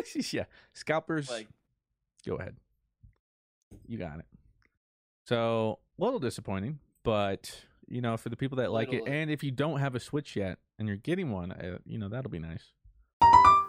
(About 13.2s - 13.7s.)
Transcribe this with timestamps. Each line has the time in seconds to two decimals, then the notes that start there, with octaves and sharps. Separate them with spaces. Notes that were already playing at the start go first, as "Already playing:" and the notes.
13.22 A#5
13.33 B5
13.45 D6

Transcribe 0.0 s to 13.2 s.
yeah, scalpers. like go ahead. You got it. So a little disappointing, but you know, for the people that like it, and if you don't have a Switch yet and you're getting one, uh, you know that'll be nice.